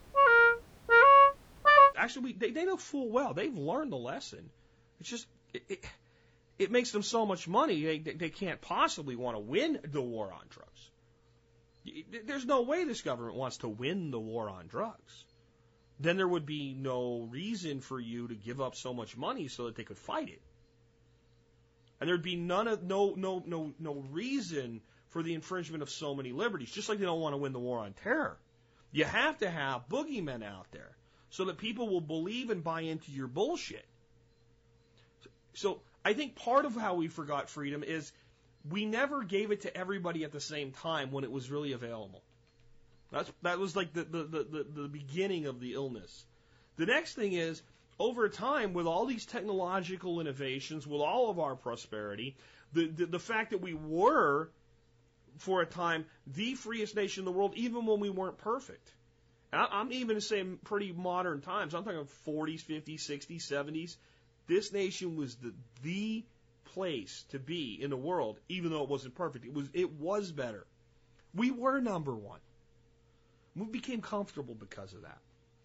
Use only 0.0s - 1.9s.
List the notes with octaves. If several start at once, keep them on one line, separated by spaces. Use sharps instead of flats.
C#5
A#4
A#4
C#5
D5
C#5